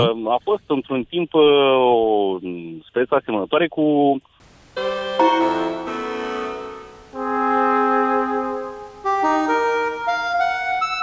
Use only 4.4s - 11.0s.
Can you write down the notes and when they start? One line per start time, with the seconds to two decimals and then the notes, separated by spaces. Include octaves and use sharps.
4.77 G3 C5
5.19 E4 F#4 C5 A#5
5.41 F2 E5
5.87 F#2 A3 B3
7.14 C4 G#4
9.05 G4
9.23 D#4
9.48 A#4
10.07 F5
10.40 F#5
10.81 E6